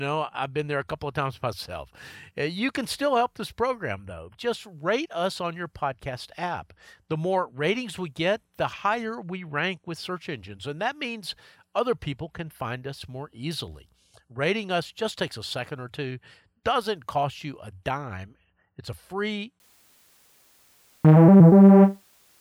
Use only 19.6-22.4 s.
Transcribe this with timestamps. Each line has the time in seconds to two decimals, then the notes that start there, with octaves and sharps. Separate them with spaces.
21.05 D#3
21.16 E3
21.28 G3
21.40 E3
21.52 G3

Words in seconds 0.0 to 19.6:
know, I've been there a couple of times myself. Uh, you can still help this program, though. Just rate us on your podcast app. The more ratings we get, the higher we rank with search engines. And that means other people can find us more easily. Rating us just takes a second or two, doesn't cost you a dime. It's a free,